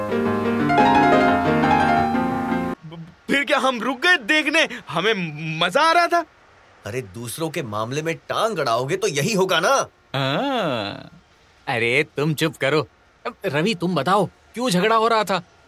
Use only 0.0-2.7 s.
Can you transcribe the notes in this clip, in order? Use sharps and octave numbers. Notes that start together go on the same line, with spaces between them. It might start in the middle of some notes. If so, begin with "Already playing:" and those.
Already playing: G#2 C5
G3 A#3
G#2
G3 A#3
D3
F5
G#3 C4 G#5
A#5
D3 G#5
F5
G#3 C4 D#5
F5
F2
D#3 A#3
F2 G5
G#5
D#3 A#3 G5
F5
A#2 G5
F3 C4
A#2
F3 C4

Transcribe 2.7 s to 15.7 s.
फिर क्या हम रुक गए देखने? हमें मज़ा आ रहा था। अरे दूसरों के मामले में टांग अड़ाओगे तो यही होगा ना। हाँ, अरे तुम चुप करो। रवि तुम बताओ क्यों झगड़ा हो रहा था?